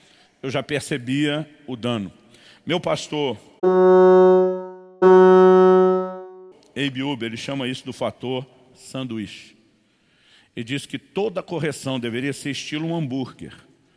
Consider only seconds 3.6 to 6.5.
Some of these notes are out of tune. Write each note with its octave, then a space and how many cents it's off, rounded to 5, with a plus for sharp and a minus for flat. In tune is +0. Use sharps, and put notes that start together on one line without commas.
F#3 -5
F#3 +5